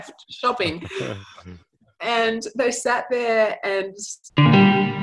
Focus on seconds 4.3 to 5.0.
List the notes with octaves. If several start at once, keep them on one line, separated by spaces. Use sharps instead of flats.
D3
A#2
G3